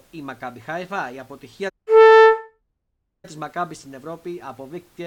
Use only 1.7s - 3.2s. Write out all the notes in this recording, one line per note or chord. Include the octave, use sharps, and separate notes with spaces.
A4